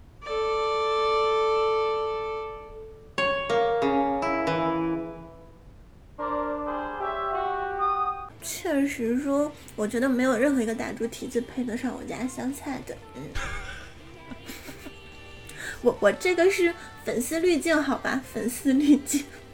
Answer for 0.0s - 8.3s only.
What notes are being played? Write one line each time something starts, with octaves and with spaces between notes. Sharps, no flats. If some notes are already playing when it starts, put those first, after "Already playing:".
A4 D5
C#5
A#3
C#3
E4
E3
D4 A#4 C5 D5
G3 G#4 C5
G4 C#5 E5
F#4
F#4 D#6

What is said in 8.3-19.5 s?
确实说，我觉得没有任何一个打猪蹄子配得上我家香菜的。嗯，我我这个是粉丝滤镜，好吧，粉丝滤镜。